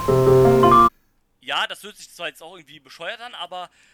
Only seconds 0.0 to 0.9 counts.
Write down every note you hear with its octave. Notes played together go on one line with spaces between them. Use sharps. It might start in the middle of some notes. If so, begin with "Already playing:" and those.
Already playing: C6
C3
C3
A#3
F4 C6
D6